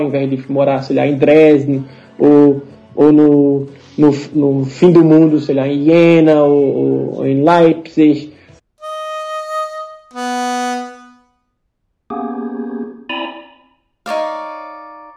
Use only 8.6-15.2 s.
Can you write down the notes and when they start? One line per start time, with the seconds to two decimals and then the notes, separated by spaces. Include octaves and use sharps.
8.81 D#5
10.14 B3
12.10 A#3 B3 C#4 G4 G#4
13.09 C4 E4 D5 G#5 A#5 B5
14.06 D#4 C#5 D5 F5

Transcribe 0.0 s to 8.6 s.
invés de morar, sei lá, em Dresden, ou, ou no, no, no fim do mundo, sei lá, em Jena, ou, ou em Leipzig.